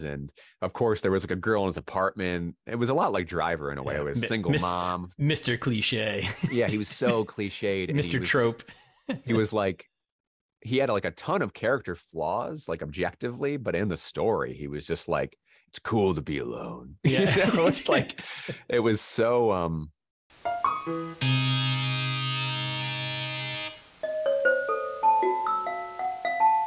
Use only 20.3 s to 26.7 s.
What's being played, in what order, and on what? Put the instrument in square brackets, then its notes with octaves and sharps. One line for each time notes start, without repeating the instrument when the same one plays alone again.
[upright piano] F5
C#6 D#6
E3
[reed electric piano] C3 [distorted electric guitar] D#4 G#4
[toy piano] D#5
C#5
C5
A4
A5
F#4
E6
F5
F#5
F5
A5